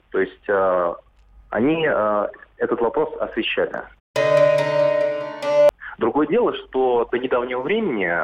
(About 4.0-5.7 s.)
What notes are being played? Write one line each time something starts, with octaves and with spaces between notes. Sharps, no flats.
D3 D#4
D3
D3 D#4
D3
D3
A3
D3 D4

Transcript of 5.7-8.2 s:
Другое дело, что до недавнего времени